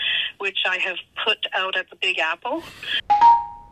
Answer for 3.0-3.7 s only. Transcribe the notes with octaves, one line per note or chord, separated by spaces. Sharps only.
G#5
A#5